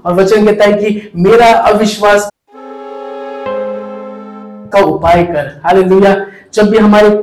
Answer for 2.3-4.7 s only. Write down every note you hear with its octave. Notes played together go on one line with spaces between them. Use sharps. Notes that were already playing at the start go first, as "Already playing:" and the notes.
C4 G#4 A4 C#5
G#3 C5